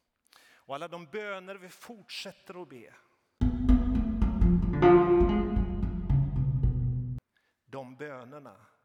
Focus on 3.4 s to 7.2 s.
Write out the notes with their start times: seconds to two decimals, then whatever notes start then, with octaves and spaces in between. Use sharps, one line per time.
3.41 B3
3.69 B3
3.95 A3
4.22 F#3
4.41 F3
4.62 F#3
4.73 D3
4.82 F3
5.20 A3
5.29 G#3
5.56 F#3
5.83 F3
6.10 C#3
6.36 B2
6.63 B2